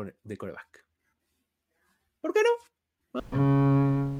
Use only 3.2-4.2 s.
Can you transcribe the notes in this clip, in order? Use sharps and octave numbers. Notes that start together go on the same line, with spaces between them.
C#3